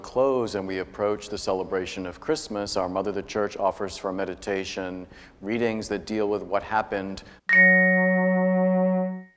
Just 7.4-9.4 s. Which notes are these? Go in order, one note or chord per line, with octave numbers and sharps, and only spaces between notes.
F#3 A#6 C#7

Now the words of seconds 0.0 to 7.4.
close and we approach the celebration of Christmas, our Mother the Church offers for meditation readings that deal with what happened